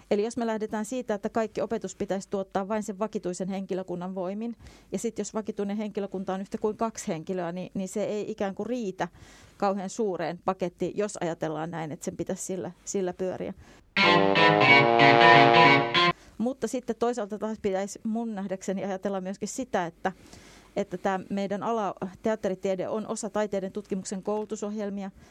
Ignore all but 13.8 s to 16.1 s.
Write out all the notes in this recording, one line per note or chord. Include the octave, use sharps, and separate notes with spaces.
G3
G2 F3
G#2 E3
C3
A#2 C#3
C#3
E3
C#3
E3
C#3
F3